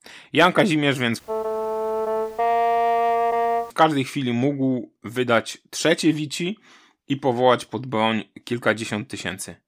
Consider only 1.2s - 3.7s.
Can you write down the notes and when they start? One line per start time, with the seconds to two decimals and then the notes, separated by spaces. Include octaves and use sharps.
1.29 A3
1.44 A3
2.07 A3
2.39 A#3
3.32 A#3